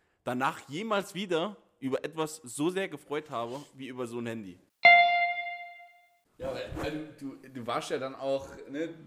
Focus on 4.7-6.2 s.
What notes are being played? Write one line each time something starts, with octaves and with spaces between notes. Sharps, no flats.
F5